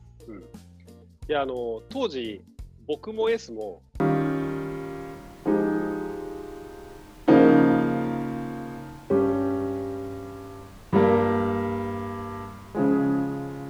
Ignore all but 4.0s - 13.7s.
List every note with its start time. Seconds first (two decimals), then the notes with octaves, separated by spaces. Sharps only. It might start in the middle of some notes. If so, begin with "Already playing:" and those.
Already playing: D#3 G3 C#4 F4
5.46 F3 G#3 D#4 G4
7.28 C#3 F3 A#3 D#4
9.10 G2 G3 C#4 G4
10.93 G2 G3 A#3
12.75 C#3 F3 G#3